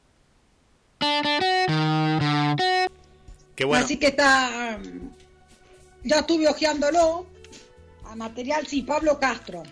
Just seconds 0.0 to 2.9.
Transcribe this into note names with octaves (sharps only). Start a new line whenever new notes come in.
D4
D4
F#4
D#3
D3
F#4